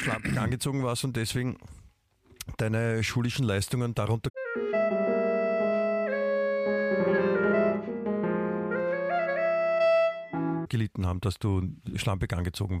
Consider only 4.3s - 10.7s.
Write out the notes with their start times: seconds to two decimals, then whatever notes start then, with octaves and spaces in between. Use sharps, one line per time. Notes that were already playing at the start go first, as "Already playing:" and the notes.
4.36 C5
4.45 A#4
4.56 A#3 G#4
4.73 G#3 E5
4.90 G3 E5
5.07 A#3
5.60 G#3
6.07 C5
6.13 C#5
6.66 G#3
6.91 G3
7.00 F3
7.07 G3
7.14 C#5
7.18 G3 C5
7.35 A#4
7.44 G#3
7.53 E5
7.70 G#3
7.87 A#3
8.06 G#3
8.23 F3
8.71 A#4
8.75 C5
8.93 C#5
9.10 F5
9.19 E5
9.27 C#5
9.37 E5
9.80 E5
10.32 E3 C#4